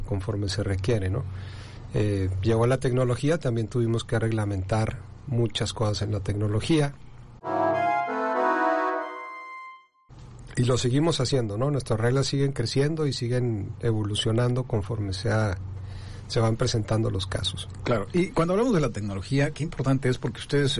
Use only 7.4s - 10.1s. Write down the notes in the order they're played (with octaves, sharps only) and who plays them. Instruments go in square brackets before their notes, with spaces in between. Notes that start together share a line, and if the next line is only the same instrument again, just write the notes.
[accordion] G#2 C#3 E3 F#3 A#3 E4
F5 G#5 C6
A3 C4 A4 B4
D#4 E4 F#4 B4
C6